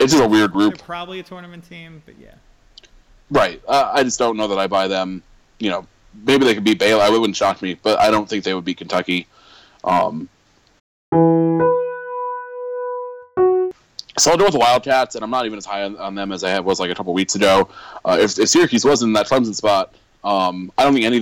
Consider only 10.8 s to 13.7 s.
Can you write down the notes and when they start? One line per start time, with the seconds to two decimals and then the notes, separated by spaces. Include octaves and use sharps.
11.12 E3
11.60 B4
13.37 F#4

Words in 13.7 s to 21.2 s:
so I'll go with the Wildcats, and I'm not even as high on, on them as I was like a couple weeks ago. Uh, if, if Syracuse was in that Clemson spot, um, I don't think any of